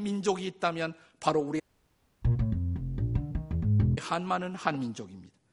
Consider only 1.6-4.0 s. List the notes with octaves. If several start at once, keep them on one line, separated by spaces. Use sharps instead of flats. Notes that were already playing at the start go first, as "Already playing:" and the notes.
A#2
A2
F2
F1
A#1
D3
D#3
E2
G#2
E1